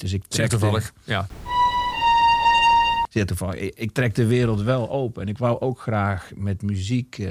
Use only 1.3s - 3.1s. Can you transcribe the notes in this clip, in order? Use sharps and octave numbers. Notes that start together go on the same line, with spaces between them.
B5
A#5
A#5